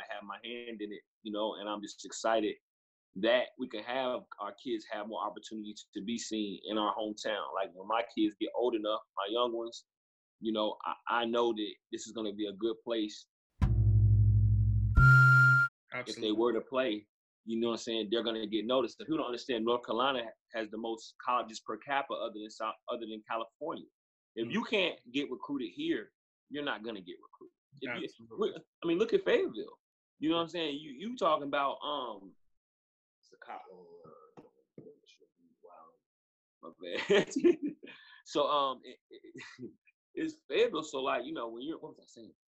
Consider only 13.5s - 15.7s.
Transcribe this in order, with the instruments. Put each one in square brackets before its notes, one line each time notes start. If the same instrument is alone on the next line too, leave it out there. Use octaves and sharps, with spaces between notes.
[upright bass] A#1 G#2
[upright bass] C3 [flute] F6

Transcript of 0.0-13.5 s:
I have my hand in it, you know, and I'm just excited that we can have our kids have more opportunities to be seen in our hometown. Like when my kids get old enough, my young ones, you know, I, I know that this is gonna be a good place